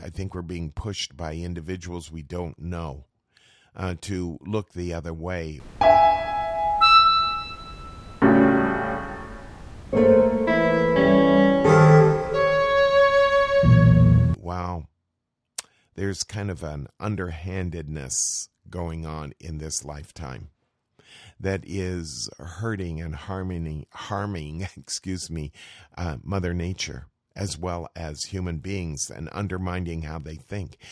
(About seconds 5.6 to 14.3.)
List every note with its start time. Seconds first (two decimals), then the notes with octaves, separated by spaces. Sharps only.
5.81 E5 G#5
6.81 E6
8.22 A2 C#3 F#3 G3
9.93 A3 A#3 C5 C#5
10.47 E3 E4
10.96 G3 C#4
11.65 D#3 F3 E4 G4 A4
12.33 C#5
13.63 B1 E2 A#2